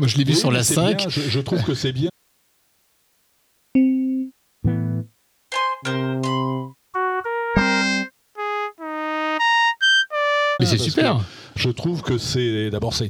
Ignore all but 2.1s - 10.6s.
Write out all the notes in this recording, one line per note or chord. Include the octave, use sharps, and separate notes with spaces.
C4
A2 E3 B3
C5 G#5 C6
C3 A#4 C5
B5 C6
F#4
A#4
G3 A3 C4 C5
G#4
D#4
A#5
G6
D5